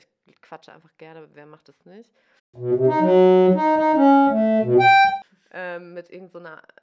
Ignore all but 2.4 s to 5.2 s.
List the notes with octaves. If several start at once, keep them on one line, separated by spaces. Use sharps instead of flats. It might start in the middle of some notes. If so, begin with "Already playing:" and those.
B2
C3
D#4
F#3
D#4
D#4
C#4
A3
B2
G5